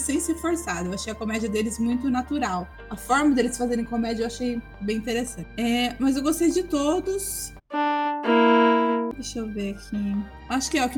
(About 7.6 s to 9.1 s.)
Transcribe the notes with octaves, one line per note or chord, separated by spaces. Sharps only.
D4
A#3 E4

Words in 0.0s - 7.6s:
sem ser forçada. Eu achei a comédia deles muito natural. A forma deles fazerem comédia eu achei bem interessante. É, mas eu gostei de todos.